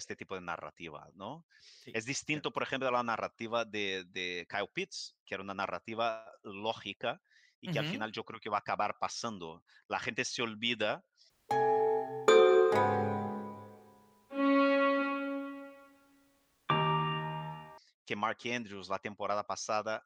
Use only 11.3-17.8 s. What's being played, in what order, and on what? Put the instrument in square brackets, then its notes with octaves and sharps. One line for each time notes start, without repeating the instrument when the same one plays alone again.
[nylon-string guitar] C3 [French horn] A4 [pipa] G#5
[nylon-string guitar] D#4 [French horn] F#4 [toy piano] A4 D#6 [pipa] C5
[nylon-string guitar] G#2 G4 [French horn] C#3 [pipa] G#3 B3
[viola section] C#4
[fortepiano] D#2 [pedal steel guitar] A#5 D6